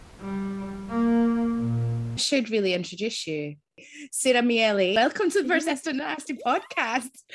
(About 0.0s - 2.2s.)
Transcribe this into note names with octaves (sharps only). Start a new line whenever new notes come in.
G3
A#3
A#2